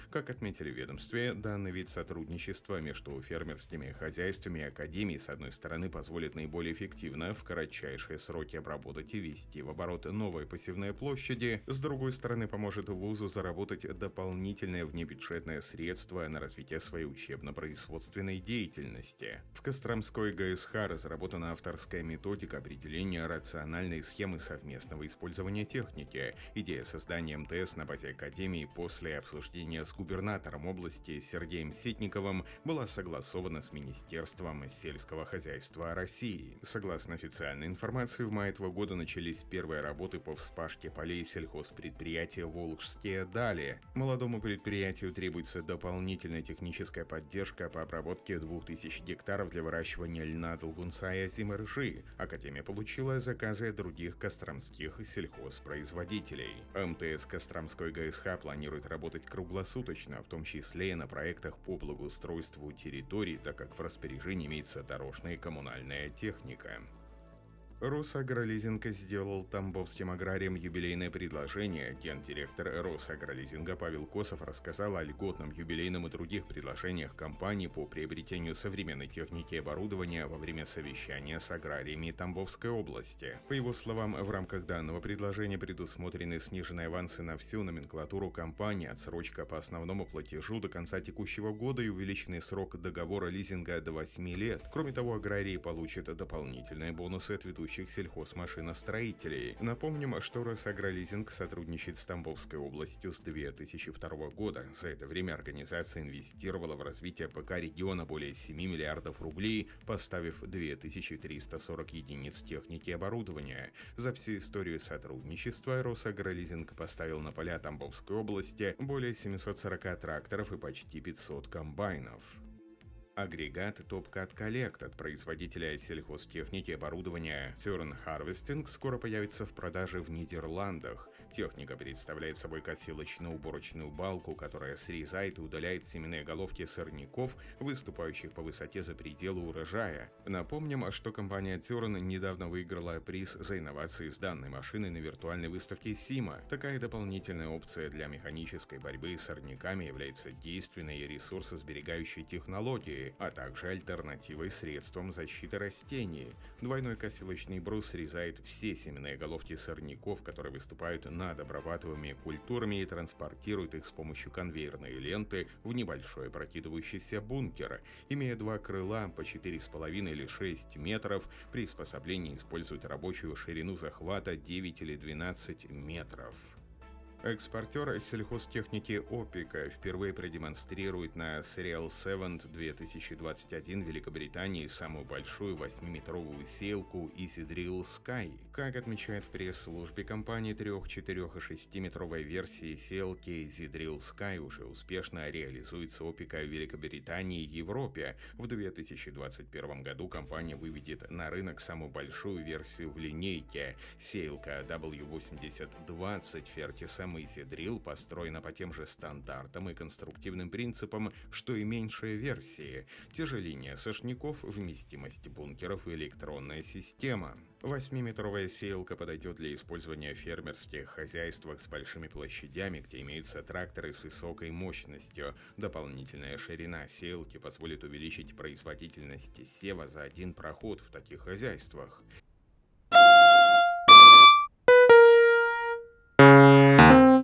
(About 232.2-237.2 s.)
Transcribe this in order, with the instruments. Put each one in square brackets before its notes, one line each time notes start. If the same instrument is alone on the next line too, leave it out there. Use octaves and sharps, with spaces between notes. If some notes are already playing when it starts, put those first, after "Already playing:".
[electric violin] F5
D6
[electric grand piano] B4
A#4
C#3
D#2
C4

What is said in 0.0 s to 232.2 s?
Как отметили в ведомстве, данный вид сотрудничества между фермерскими хозяйствами и академией с одной стороны позволит наиболее эффективно в кратчайшие сроки обработать и ввести в оборот новые посевные площади, с другой стороны поможет вузу заработать дополнительные внебюджетные средства на развитие своей учебно-производственной хозяйственной деятельности. В Костромской ГСХ разработана авторская методика определения рациональной схемы совместного использования техники. Идея создания МТС на базе Академии после обсуждения с губернатором области Сергеем Ситниковым была согласована с Министерством сельского хозяйства России. Согласно официальной информации, в мае этого года начались первые работы по вспашке полей сельхозпредприятия «Волжские дали». Молодому предприятию требуется дополнительная техническая поддержка по обработке обработке 2000 гектаров для выращивания льна, долгунца и озимой ржи. Академия получила заказы от других костромских сельхозпроизводителей. МТС Костромской ГСХ планирует работать круглосуточно, в том числе и на проектах по благоустройству территорий, так как в распоряжении имеется дорожная и коммунальная техника. Росагролизинг сделал тамбовским аграриям юбилейное предложение. Гендиректор Росагролизинга Павел Косов рассказал о льготном юбилейном и других предложениях компании по приобретению современной техники и оборудования во время совещания с аграриями Тамбовской области. По его словам, в рамках данного предложения предусмотрены сниженные авансы на всю номенклатуру компании, отсрочка по основному платежу до конца текущего года и увеличенный срок договора лизинга до 8 лет. Кроме того, аграрии получат дополнительные бонусы от ведущих ведущих сельхозмашиностроителей. Напомним, что Росагролизинг сотрудничает с Тамбовской областью с 2002 года. За это время организация инвестировала в развитие ПК региона более 7 миллиардов рублей, поставив 2340 единиц техники и оборудования. За всю историю сотрудничества Росагролизинг поставил на поля Тамбовской области более 740 тракторов и почти 500 комбайнов. Агрегат TopCat Collect от производителя сельхозтехники и оборудования Turn Harvesting скоро появится в продаже в Нидерландах. Техника представляет собой косилочно-уборочную балку, которая срезает и удаляет семенные головки сорняков, выступающих по высоте за пределы урожая. Напомним, что компания Turn недавно выиграла приз за инновации с данной машиной на виртуальной выставке Сима. Такая дополнительная опция для механической борьбы с сорняками является действенной и ресурсосберегающей технологией, а также альтернативой средствам защиты растений. Двойной косилочный брус срезает все семенные головки сорняков, которые выступают над обрабатываемыми культурами и транспортирует их с помощью конвейерной ленты в небольшой прокидывающийся бункер. Имея два крыла по 4,5 или 6 метров, приспособление использует рабочую ширину захвата 9 или 12 метров. Экспортер сельхозтехники «Опика» впервые продемонстрирует на Serial 7 2021 в Великобритании самую большую 8-метровую сеялку Easy Sky. Как отмечает в пресс-службе компании, 3, 4 и 6-метровой версии сеялки Easy Sky уже успешно реализуется «Опика» в Великобритании и Европе. В 2021 году компания выведет на рынок самую большую версию в линейке– сеялка W8020 Fertisem Macy Drill построена по тем же стандартам и конструктивным принципам, что и меньшие версии. Те же линии сошников, вместимость бункеров и электронная система. Восьмиметровая сеялка подойдет для использования в фермерских хозяйствах с большими площадями, где имеются тракторы с высокой мощностью. Дополнительная ширина сеялки позволит увеличить производительность сева за один проход в таких хозяйствах.